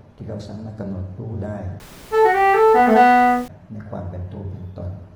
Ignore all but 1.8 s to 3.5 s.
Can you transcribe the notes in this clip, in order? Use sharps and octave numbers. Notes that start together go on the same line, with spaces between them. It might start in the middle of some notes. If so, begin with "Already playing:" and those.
A4
F#4
G4
A4
B3
A3
B3